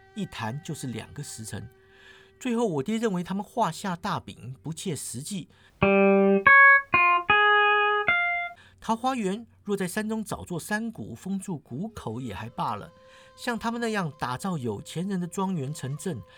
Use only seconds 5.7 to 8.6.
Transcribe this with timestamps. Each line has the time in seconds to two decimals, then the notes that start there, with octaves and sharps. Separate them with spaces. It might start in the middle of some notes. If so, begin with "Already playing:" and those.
5.83 G3
6.47 C#5
6.94 F4
7.30 G#4
8.08 F5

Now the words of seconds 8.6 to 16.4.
桃花源若在山中找座山谷封住谷口也还罢了，像他们那样打造有钱人的庄园城镇，